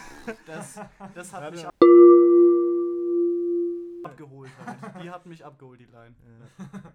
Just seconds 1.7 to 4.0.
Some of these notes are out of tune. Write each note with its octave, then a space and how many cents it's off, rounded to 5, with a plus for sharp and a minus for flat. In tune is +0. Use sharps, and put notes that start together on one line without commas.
F4 -15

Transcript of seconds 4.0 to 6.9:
abgeholt. Halt. Die hat mich abgeholt, die Line.